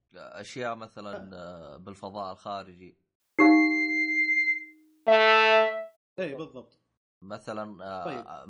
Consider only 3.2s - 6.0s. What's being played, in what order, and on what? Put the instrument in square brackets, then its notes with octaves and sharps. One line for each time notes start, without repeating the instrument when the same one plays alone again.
[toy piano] D#4 G4 F5 [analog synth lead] C7
[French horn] A3 [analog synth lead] E5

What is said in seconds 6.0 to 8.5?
اي بالضبط. مثلا آه، طيب.